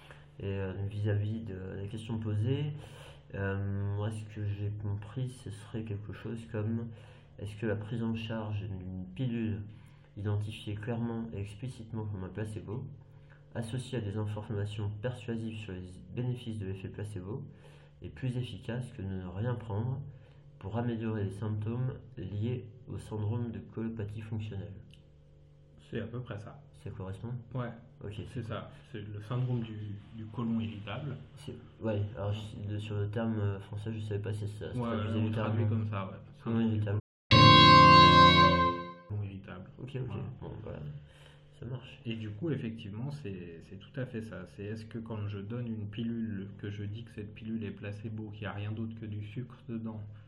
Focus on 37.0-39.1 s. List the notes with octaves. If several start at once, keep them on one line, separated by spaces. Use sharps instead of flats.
F2 A2 D3 A#3 C5 C#5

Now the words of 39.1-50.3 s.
côlon irritable. Ok, ok. Voilà. Bon, voilà. Et du coup, effectivement, c'est tout à fait ça. C'est est-ce que quand je donne une pilule, que je dis que cette pilule est placebo, qu'il n'y a rien d'autre que du sucre dedans,